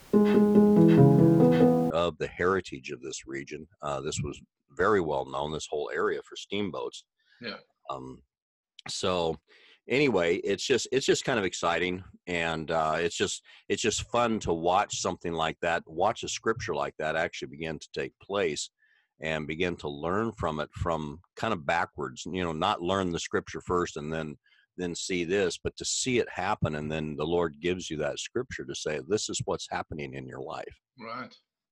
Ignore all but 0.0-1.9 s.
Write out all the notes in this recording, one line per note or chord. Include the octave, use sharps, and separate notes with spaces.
G#3
G#3
G#3
E3
C#3
E3
B3
B3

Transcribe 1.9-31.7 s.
of the heritage of this region. Uh, this was very well known this whole area for steamboats. Yeah. Um, so anyway, it's just it's just kind of exciting, and uh, it's just it's just fun to watch something like that, watch a scripture like that actually begin to take place, and begin to learn from it from kind of backwards. You know, not learn the scripture first and then then see this, but to see it happen, and then the Lord gives you that scripture to say, "This is what's happening in your life." Right.